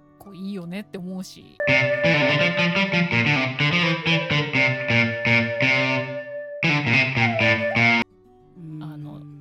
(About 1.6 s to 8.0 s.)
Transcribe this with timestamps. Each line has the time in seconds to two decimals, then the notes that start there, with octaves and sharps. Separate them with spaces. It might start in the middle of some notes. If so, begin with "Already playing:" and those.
Already playing: D5
1.69 C3
2.05 E3
2.14 D3
2.21 C3
2.29 D3
2.41 F3
2.59 F3
2.76 G3
2.93 F3
3.12 A#2
3.26 D3
3.36 C3
3.60 D3
3.73 F3
3.83 E3 C5
4.02 A#4
4.07 E3
4.11 D5
4.20 C5
4.31 D3
4.37 A#4
4.55 C3 D5
4.90 A#2
5.26 A#2
5.62 C3
6.64 E3
6.69 D3
6.87 A#2
6.93 C3
7.17 A#2
7.19 G5
7.26 F5
7.33 E5
7.40 A2 D5
7.59 D5
7.71 G5
7.76 A#2 F5